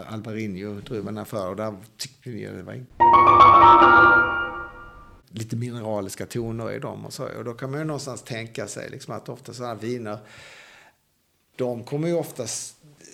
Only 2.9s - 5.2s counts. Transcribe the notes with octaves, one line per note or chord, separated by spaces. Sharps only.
A#5
C#6
D6
C#6 E6
E6
A#5 D6
D6 F6
D6 F6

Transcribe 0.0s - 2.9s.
Albarinho-druvorna för och där tyckte ni att det var